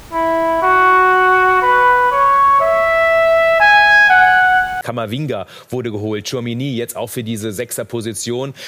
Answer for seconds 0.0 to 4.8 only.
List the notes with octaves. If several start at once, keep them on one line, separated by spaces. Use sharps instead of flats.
E4
F#4
B4
C#5
E5
G#5
F#5